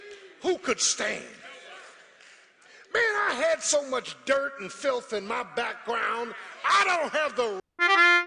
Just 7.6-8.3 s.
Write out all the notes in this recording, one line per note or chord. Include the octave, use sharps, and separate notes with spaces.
F4
G4
F4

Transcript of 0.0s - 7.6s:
who could stand? Man, I had so much dirt and filth in my background, I don't have the